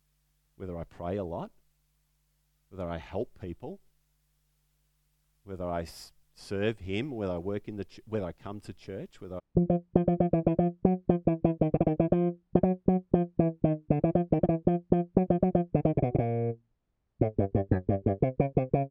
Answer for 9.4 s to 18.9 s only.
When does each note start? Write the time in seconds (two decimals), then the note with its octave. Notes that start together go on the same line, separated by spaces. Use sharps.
9.57 F3
9.70 F3
9.95 F3
10.08 F3
10.20 F3
10.33 E3
10.46 E3
10.59 F3
10.85 F#3
11.09 F3
11.27 E3
11.44 E3
11.61 D#3
11.74 D3
11.80 E3
11.87 D#3
12.00 E3
12.12 F3
12.55 F3
12.63 F#3
12.88 F#3
13.13 F3
13.39 E3
13.64 D#3
13.90 D3
14.04 E3
14.15 F3
14.32 D#3
14.43 F3
14.49 E3
14.67 F3
14.92 F3
15.17 F#3
15.30 F3
15.43 F#3
15.55 F3
15.74 D3
15.85 D#3
15.97 C3
16.02 B2
16.15 B2
16.18 A#2
17.21 A2
17.38 G2
17.55 G2
17.71 F#2
17.89 G2
18.06 G2
18.22 C3
18.40 C#3
18.57 C3
18.73 C#3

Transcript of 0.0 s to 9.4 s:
whether I pray a lot, whether I help people, whether I serve Him, whether I work in the, ch- whether I come to church, whether I.